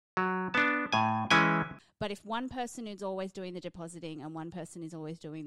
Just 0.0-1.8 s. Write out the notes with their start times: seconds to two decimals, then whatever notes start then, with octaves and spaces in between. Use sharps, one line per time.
0.17 F#3
0.54 B3 D4 A5
0.92 A2 G#5
1.31 E3 G#3 C#4 E4 G#5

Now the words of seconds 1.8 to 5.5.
But if one person is always doing the depositing and one person is always doing